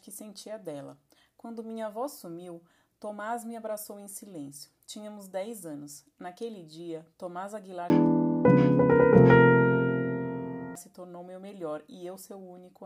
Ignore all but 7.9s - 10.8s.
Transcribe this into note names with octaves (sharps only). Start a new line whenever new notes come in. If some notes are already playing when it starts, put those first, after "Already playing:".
Already playing: E3 G#3 B3 D4
C#3 F3 G#3 B3 D4 B4
B4
A#4
B4
C3 F3 A3 A#4
A#4